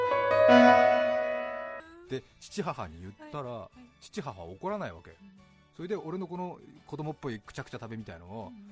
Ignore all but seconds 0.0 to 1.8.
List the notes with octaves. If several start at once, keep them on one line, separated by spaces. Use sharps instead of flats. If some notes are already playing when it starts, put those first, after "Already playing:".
Already playing: B4
C#5
D#5
B3 E5
D#5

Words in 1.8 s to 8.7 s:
で父母に言ったら、父母は怒らないわけ。それで俺のこの子供っぽいくちゃくちゃ食べみたいのを